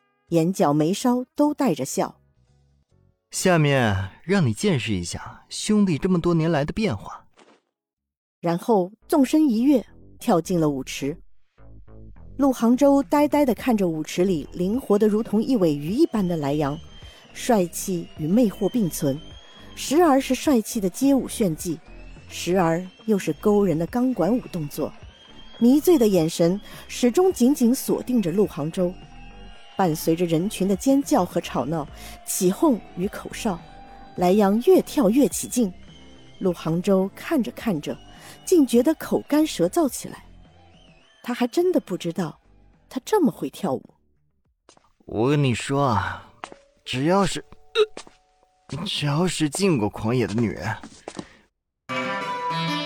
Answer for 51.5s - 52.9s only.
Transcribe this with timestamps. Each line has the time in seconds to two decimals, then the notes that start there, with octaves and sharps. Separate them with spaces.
51.89 B2
52.04 G3
52.21 B4
52.50 E3
52.68 D4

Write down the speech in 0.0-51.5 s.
眼角眉梢都带着笑。下面让你见识一下兄弟这么多年来的变化。然后纵身一跃，跳进了舞池。陆杭州呆呆的看着舞池里灵活的如同一尾鱼一般的莱阳，帅气与魅惑并存，时而是帅气的街舞炫技，时而又是勾人的钢管舞动作。迷醉的眼神始终紧紧锁定着陆杭州。伴随着人群的尖叫和吵闹、起哄与口哨，莱阳越跳越起劲。陆杭州看着看着，竟觉得口干舌燥起来。他还真的不知道，他这么会跳舞。我跟你说啊，只要是，只要是进过狂野的女人，